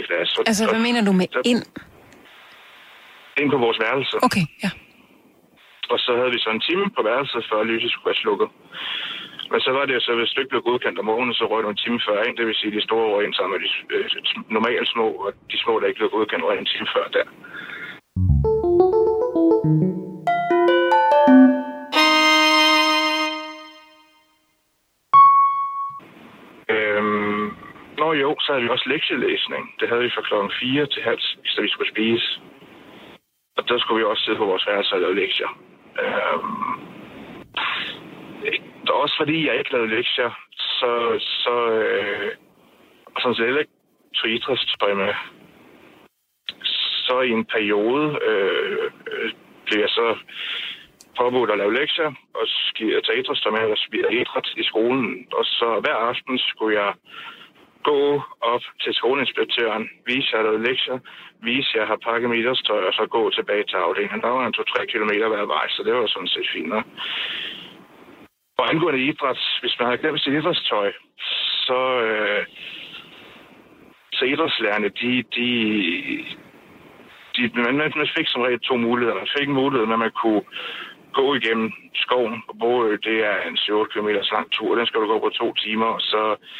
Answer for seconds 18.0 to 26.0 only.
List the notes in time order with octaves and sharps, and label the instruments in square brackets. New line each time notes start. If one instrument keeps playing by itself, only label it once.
[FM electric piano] F#2
C#2
A4
F4
F#4
A4
A4
B4
E4
A4
D#3
F#3
[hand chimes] F5
F4
C5
A5
D5
C4
[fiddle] D#4 C6
[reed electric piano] C#6